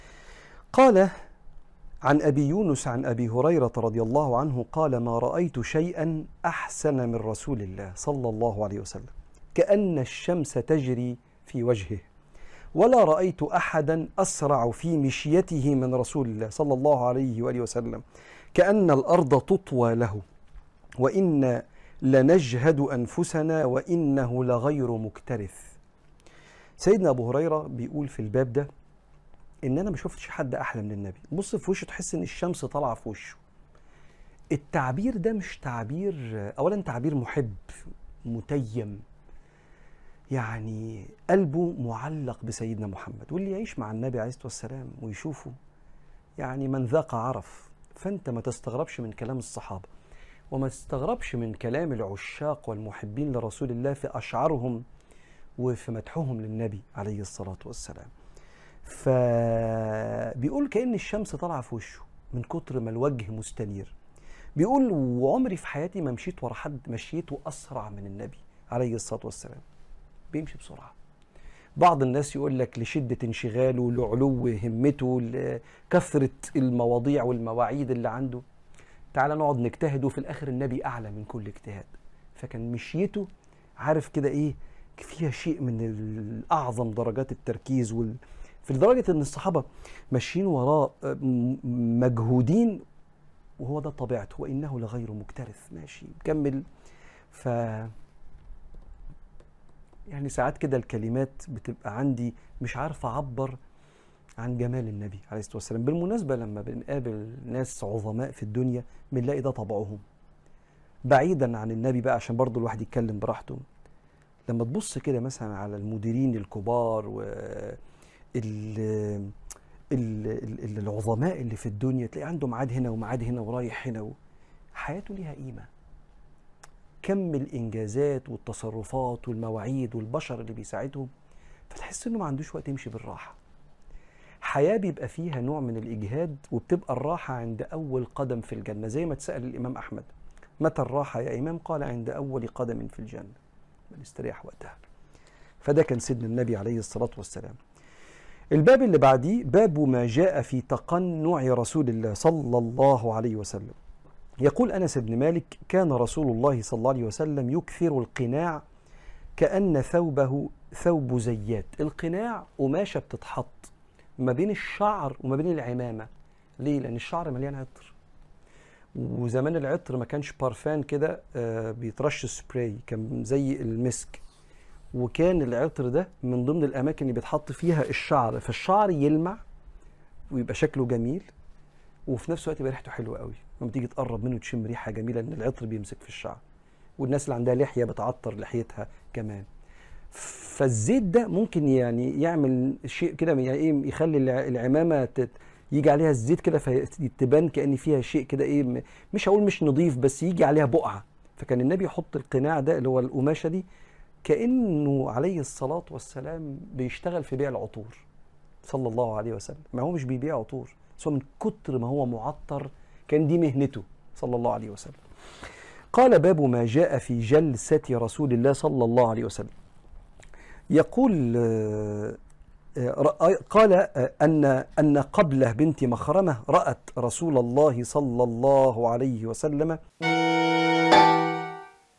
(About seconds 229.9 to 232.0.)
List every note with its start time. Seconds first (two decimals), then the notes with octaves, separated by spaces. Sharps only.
230.02 E3 A#4 F#5
230.92 G4 A5